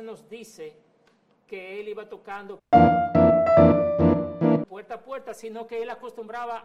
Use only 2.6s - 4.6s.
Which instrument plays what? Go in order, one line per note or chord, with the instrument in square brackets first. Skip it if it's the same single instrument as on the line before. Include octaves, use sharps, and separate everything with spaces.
[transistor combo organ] F2 E3 A#3 D4 [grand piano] F5
[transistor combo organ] F2 E3 A#3 D4 [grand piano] E5
[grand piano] E5
[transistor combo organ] F2 E3 A#3 D4 [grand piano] D5
[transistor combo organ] F2 E3 A#3 D4
E3 A#3 D4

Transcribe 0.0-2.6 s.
nos dice que él iba tocando